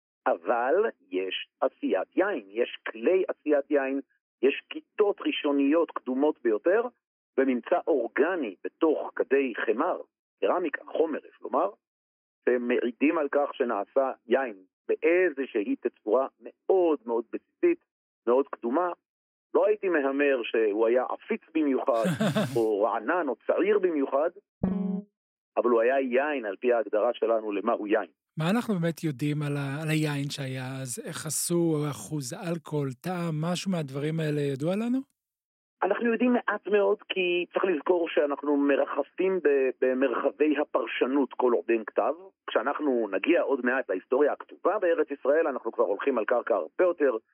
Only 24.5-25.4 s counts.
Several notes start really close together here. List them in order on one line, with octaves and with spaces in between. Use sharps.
F#3 A3 G#3